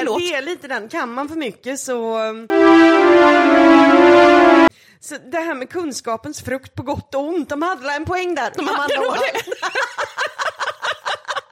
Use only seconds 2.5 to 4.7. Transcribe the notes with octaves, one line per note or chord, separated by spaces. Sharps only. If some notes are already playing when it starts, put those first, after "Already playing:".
Already playing: E4 G4
D4 F4
C#4 E4
D4 F4
C#4 E4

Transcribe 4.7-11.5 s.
så det här med kunskapens frukt på gott och ont, de hade en poäng där. Hade nog det.